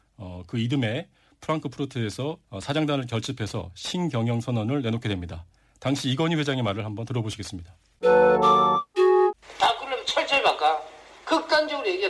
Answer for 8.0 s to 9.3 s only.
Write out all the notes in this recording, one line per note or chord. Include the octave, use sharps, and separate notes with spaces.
D#2 F#3 A4 B4
D6
F#4 G#4